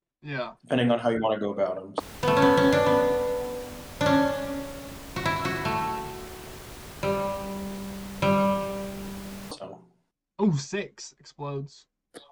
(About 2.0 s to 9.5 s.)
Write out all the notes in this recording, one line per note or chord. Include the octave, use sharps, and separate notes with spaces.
A3 B3
C#4
B3
C#4
D4
B3
D4
C#4
F#4
E4
F#4
A3
G3
G3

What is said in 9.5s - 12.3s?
So Oh, six explodes.